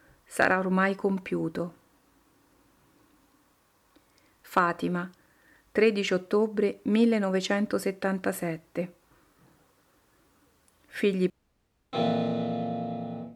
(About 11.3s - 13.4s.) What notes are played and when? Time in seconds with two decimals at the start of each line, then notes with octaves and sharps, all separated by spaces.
11.93 F2 A#2 E3 C4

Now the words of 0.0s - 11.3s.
sarà ormai compiuto. Fatima, 13 ottobre 1977 Figli